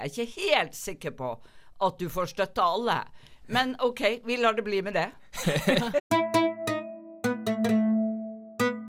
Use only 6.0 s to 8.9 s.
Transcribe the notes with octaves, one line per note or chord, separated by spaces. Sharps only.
E4
E4
D#4
B3
A3
A#3
A3
B3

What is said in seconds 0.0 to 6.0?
Jeg er ikke helt sikker på at du får støtte av alle. Men OK, vi lar det bli med det.